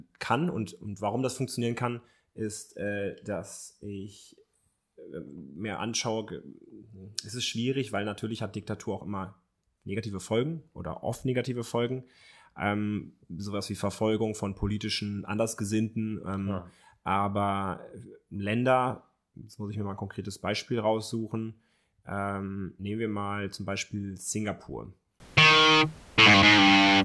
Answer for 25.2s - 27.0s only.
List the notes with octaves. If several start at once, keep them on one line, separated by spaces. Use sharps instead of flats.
D#3
A2
G#2
G2
G#2
G2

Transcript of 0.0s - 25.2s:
kann und, und warum das funktionieren kann, ist, äh, dass ich äh, mir anschaue, es ist schwierig, weil natürlich hat Diktatur auch immer negative Folgen oder oft negative Folgen. Ähm, sowas wie Verfolgung von politischen Andersgesinnten. Ähm, Ja. Aber Länder, jetzt muss ich mir mal ein konkretes Beispiel raussuchen. Ähm, nehmen wir mal zum Beispiel Singapur.